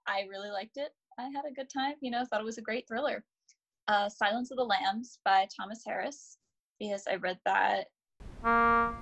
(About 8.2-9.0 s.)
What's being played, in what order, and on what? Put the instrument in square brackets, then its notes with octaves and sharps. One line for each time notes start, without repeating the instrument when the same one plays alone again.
[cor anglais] A#3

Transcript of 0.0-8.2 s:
I really liked it. I had a good time. You know, thought it was a great thriller. Uh, Silence of the Lambs by Thomas Harris because I read that